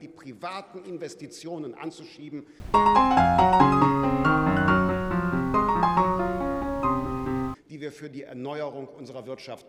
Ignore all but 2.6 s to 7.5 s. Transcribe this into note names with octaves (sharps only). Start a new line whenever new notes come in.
G#3 A#5 C#6
A#5
C4 G#5 C6
F#5
F2 F5 G#5
F#3 F#5 A#5
A#5
C#3 G#5 C6
D#6
C#3 A#5 C#6
C4
D#3 C#6 F6
F#2
F#6
F#3 C#6 F6
F#3
F3
C3
G#3 C6 D#6
A#5 C#6
F3
G#5 C6
F#3 A#5 C#6
F4
C#4
C#4
C3 C6 D#6
C3
C3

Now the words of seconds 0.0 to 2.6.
die privaten Investitionen anzuschieben,